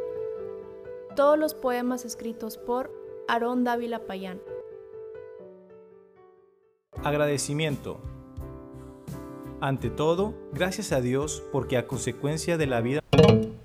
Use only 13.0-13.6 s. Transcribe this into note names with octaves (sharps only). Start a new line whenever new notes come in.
C#3
D#3
G#3
A2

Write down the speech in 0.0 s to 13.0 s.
Todos los poemas escritos por Aarón Dávila Payán. Agradecimiento. Ante todo, gracias a Dios porque a consecuencia de la vida